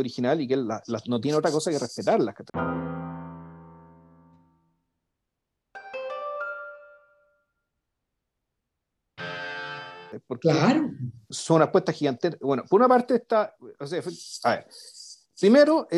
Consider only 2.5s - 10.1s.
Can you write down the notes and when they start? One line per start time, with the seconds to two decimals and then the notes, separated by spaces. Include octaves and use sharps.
2.54 E2 C4 B4 G5 D#6 F6
5.75 G5
5.94 C5
6.10 D5
6.40 F6
9.19 F2 D3 A4 G6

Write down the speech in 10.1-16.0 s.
porque claro. son apuestas gigantes. Bueno, por una parte está, o sea, a ver, primero